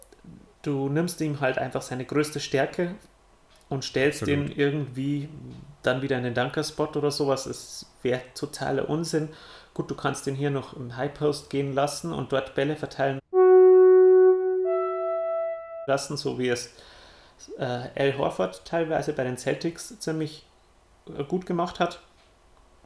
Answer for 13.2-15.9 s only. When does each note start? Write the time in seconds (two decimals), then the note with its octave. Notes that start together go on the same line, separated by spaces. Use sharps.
13.32 F#4
14.64 E5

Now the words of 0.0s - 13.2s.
du nimmst ihm halt einfach seine größte Stärke und stellst Absolut. ihn irgendwie dann wieder in den Dunker-Spot oder sowas. Es wäre totaler Unsinn. Gut, du kannst ihn hier noch im High Post gehen lassen und dort Bälle verteilen